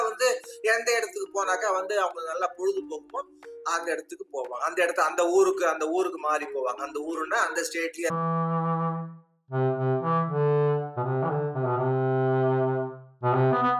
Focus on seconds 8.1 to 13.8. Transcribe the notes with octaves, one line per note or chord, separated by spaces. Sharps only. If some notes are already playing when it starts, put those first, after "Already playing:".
Already playing: E3
C3
C3
E3
D3
B2
C3
E3
D3
C3
B2
C3
B2
C3
B3
B3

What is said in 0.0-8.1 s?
வந்து எந்த இடத்துக்கு போனாக்கா வந்து அவங்க நல்லா பொழுதுபோக்குமோ அந்த இடத்துக்கு போவாங்க. அந்த இடத்த அந்த ஊருக்கு அந்த ஊருக்கு மாறி போவாங்க. அந்த ஊருன்னா அந்த ஸ்டேட்லயே